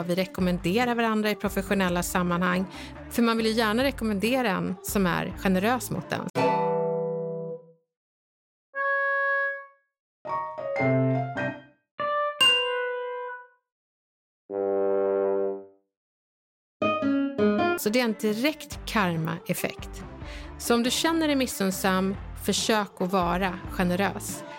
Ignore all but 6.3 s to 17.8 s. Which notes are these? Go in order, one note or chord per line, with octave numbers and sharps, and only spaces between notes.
E3 G3 B4 F#5 A5
C#5
D#5 A#5 C#6
C#5 D#5
C3 A4 E5 G5 C7
F5
C2 D4 G6 A#6 D#7
D5
B4 C5 F7
G2
D#5
C#4
G#3
F4